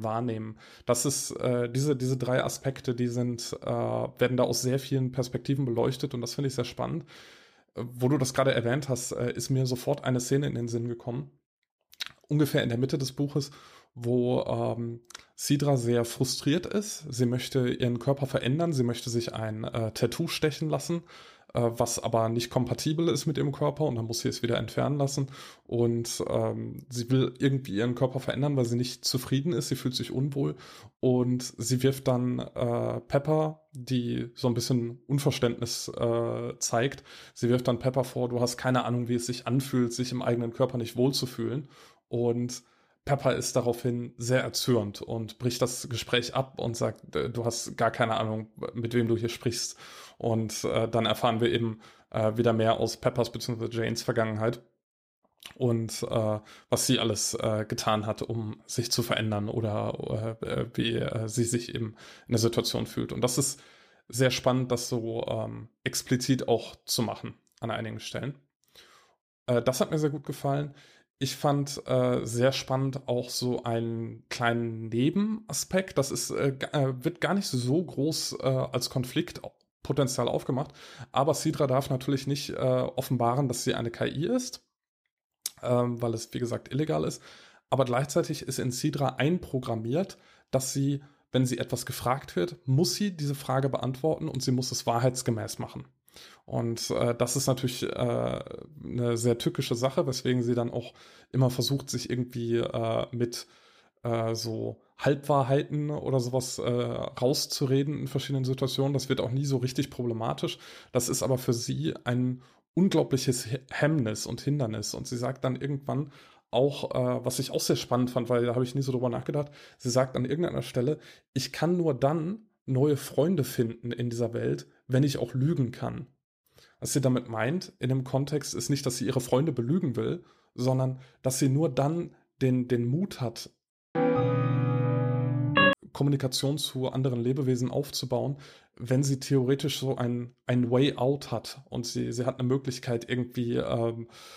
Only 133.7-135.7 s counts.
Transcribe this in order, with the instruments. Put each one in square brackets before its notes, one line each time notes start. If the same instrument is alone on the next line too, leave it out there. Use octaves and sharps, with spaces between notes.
[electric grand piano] E3 B3 C#4 [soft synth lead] G5
[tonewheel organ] B2 D3 [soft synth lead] D#6
[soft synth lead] D4
[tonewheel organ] G3 C4 [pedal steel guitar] C#5